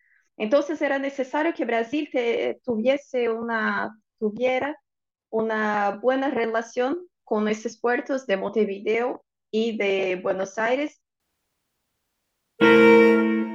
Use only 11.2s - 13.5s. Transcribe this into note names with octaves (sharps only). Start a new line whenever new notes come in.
A3 E4 A#4 C5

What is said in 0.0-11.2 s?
Entonces era necesario que Brasil tuviese una, tuviera una buena relación con esos puertos de Montevideo y de Buenos Aires